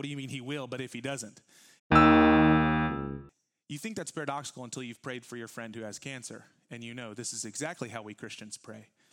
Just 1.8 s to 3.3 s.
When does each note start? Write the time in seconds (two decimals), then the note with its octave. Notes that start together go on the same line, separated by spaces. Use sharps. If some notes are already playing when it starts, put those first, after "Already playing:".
1.92 D#2 D#3 E6
2.88 C#2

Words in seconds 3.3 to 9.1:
You think that's paradoxical until you've prayed for your friend who has cancer, and you know this is exactly how we Christians pray.